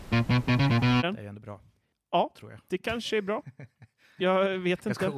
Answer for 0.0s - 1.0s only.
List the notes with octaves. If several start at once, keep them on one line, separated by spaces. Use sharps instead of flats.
A#2
B2
B2
C#3
A#2
B2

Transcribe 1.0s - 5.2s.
den. Det är ändå bra, Ja, tror jag. det kanske är bra. Jag vet Ganska inte.